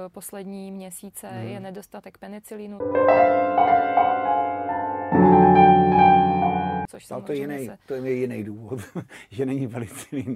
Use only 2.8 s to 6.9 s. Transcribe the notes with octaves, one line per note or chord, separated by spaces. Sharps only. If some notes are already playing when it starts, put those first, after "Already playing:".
Already playing: G2 B4 C5
B4
C5
E5
F5
F#5
F5
F#5
G#5
A5
F2 D3 F#3 A5
G#5
G5
G#5
G5
G#5
G5
F#5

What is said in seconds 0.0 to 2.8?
poslední měsíce hmm. je nedostatek penicilínu,